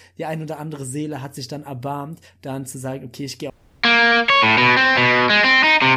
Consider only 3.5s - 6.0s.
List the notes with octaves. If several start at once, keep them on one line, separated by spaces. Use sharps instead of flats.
A#3
C#5
A2
B2
C4
B2
G#3
C4
D#4
C3